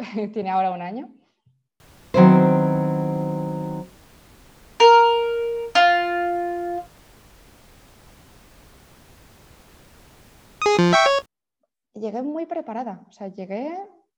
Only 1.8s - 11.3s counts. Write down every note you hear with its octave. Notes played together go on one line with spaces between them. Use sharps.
D#3 F#3 B3 C4 E4 C5
A#4
F4
G#4 D#6
F3
E5 G5 C#6
C#5